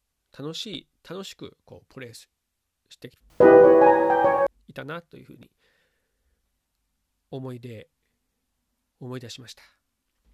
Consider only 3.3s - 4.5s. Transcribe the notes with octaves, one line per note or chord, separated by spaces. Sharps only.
E4 G4 B4 D#5
C#5
G#5
A#5
G5
C#5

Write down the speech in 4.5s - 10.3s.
いたなというふうに思い出思い出しました。